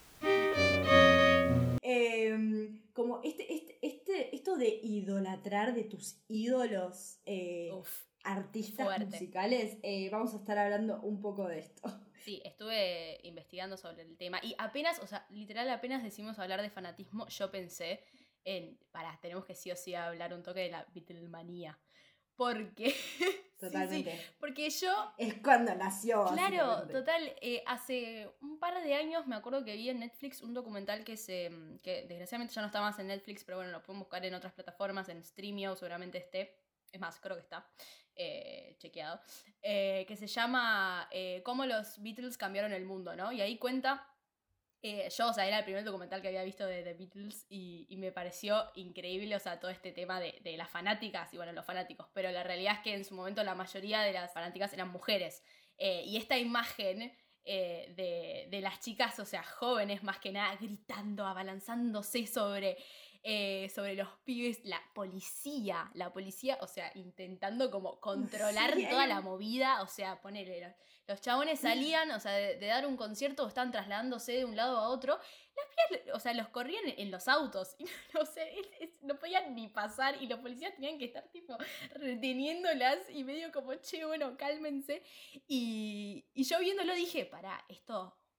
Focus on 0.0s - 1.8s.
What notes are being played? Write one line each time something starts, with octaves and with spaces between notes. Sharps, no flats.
D#4 G4
F#2 D5
F2 C#5 D#5
F2 B2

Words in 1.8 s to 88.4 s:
Eh, como este, este, este, esto de idolatrar de tus ídolos eh, Uf. artistas fuerte. musicales, vamos a estar hablando un poco de esto. Sí, estuve investigando sobre el tema y apenas, o sea, literal apenas decimos hablar de fanatismo, yo pensé en, para, tenemos que sí o sí hablar un toque de la Beatlemanía. Porque, Totalmente. sí, porque yo Es cuando nació. Claro, total. eh, hace un par de años me acuerdo que vi en Netflix un documental que se. que desgraciadamente ya no está más en Netflix, pero bueno, lo pueden buscar en otras plataformas, en Streamio seguramente esté. Es más, creo que está eh, chequeado. eh, que se llama Cómo los Beatles cambiaron el mundo, ¿no? Y ahí cuenta. Eh, yo, o sea, era el primer documental que había visto de The Beatles y, me pareció increíble, o sea, todo este tema de, de las fanáticas y bueno, los fanáticos, pero la realidad es que en su momento la mayoría de las fanáticas eran mujeres. Eh, y esta imagen eh, de, de las chicas, o sea, jóvenes más que nada, gritando, abalanzándose sobre, eh, sobre los pibes, la policía, la policía, o sea, intentando como controlar Sí, toda la movida, o sea, ponele, los, los chabones salían, o sea, de, de dar un concierto o estaban trasladándose de un lado a otro, las pibas, o sea, los corrían en, en los autos, y no, sé, es- es- no podían ni pasar y los policías tenían que estar tipo reteniéndolas y medio como, che, bueno, cálmense. Y, y yo viéndolo dije, pará, esto